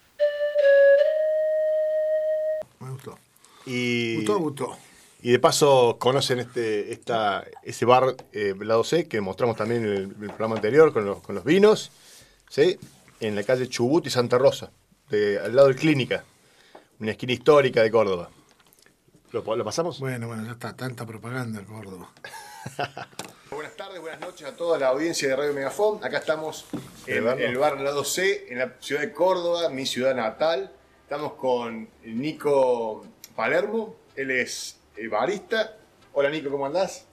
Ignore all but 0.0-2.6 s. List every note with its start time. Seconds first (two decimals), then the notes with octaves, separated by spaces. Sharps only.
0.19 D5
0.58 D5
0.62 C#5
0.97 D5
1.04 D#5